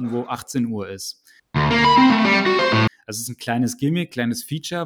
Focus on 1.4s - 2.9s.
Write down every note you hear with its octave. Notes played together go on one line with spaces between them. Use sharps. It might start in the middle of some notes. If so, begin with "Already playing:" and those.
D2
A#3
B5
C4
A3
G3
F#4
C5
A2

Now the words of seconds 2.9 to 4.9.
Also es ist ein kleines Gimmick, kleines Feature.